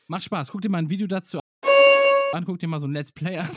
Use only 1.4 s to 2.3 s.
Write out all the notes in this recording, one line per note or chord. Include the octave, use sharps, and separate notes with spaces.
C#5